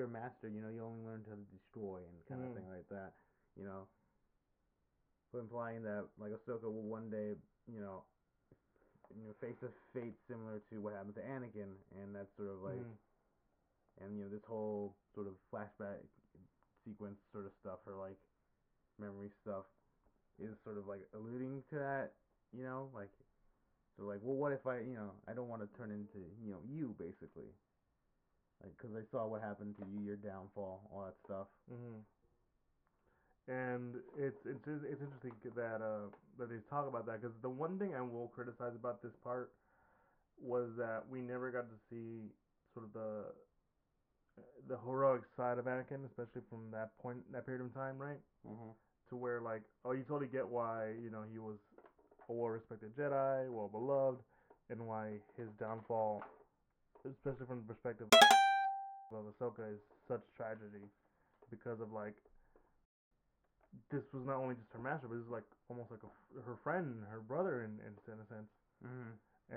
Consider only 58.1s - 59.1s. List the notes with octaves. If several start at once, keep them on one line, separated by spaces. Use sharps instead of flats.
E5
G#5
G5